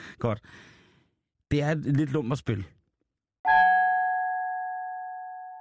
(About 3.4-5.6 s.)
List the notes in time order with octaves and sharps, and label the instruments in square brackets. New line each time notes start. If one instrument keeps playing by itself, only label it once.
[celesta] F#5 A5 G#6